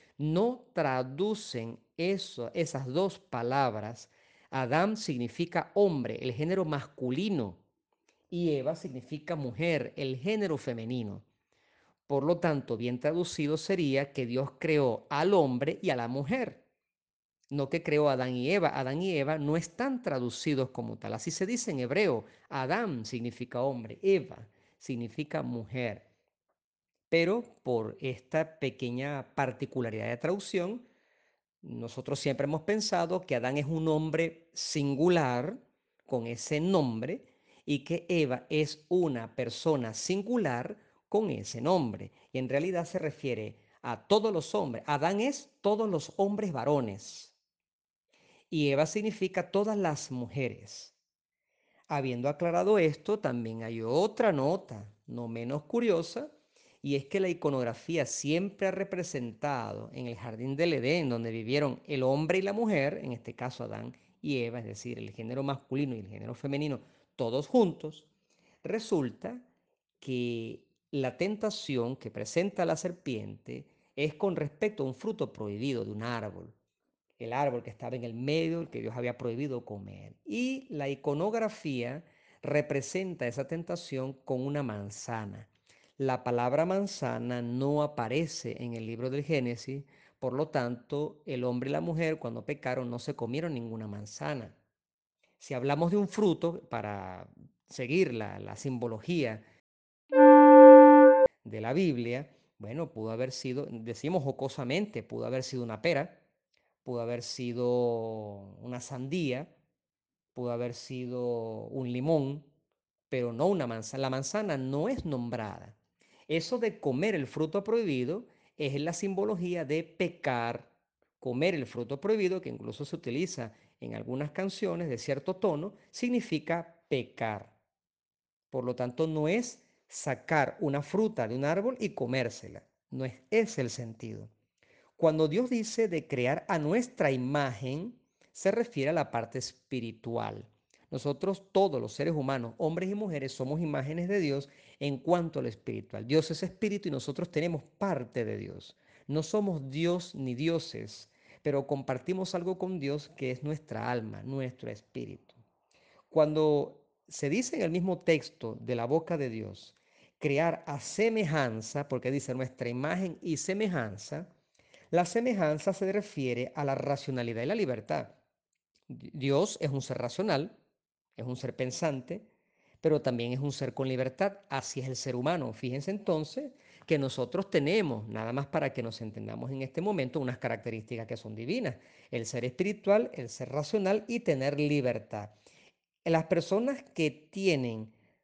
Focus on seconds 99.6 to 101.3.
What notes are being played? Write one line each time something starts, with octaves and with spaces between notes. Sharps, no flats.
D4 C5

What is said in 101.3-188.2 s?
de la Biblia, bueno, pudo haber sido, decimos jocosamente, pudo haber sido una pera, pudo haber sido una sandía, pudo haber sido un limón, pero no una manzana. La manzana no es nombrada. Eso de comer el fruto prohibido es la simbología de pecar comer el fruto prohibido, que incluso se utiliza en algunas canciones de cierto tono, significa pecar. Por lo tanto, no es sacar una fruta de un árbol y comérsela. No es ese el sentido. Cuando Dios dice de crear a nuestra imagen, se refiere a la parte espiritual. Nosotros, todos los seres humanos, hombres y mujeres, somos imágenes de Dios en cuanto a lo espiritual. Dios es espíritu y nosotros tenemos parte de Dios. No somos Dios ni dioses, pero compartimos algo con Dios que es nuestra alma, nuestro espíritu. Cuando se dice en el mismo texto de la boca de Dios, crear a semejanza, porque dice nuestra imagen y semejanza, la semejanza se refiere a la racionalidad y la libertad. Dios es un ser racional, es un ser pensante, pero también es un ser con libertad. Así es el ser humano. Fíjense entonces que nosotros tenemos, nada más para que nos entendamos en este momento, unas características que son divinas. El ser espiritual, el ser racional y tener libertad. Las personas que tienen